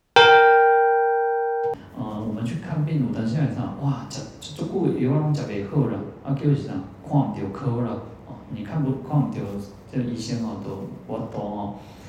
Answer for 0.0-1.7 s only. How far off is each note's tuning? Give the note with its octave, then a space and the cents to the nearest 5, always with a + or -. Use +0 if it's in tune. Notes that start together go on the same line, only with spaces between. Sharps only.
A#4 +0 G5 +0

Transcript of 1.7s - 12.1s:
呃，我们去看病，有的现在讲，哇，这这这个药啊，拢食袂好了，啊，叫是啥，看唔到科了，哦，你看不看唔到，这个医生哦，都我多哦，